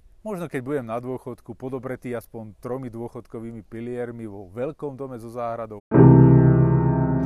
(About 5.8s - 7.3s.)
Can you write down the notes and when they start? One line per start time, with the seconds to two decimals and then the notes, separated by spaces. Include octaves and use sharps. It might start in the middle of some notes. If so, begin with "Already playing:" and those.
5.91 C#2 C3 E3 A3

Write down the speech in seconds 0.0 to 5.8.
Možno keď budem na dôchodku, podobretý aspoň tromi dôchodkovými piliermi vo veľkom dome so záhradou,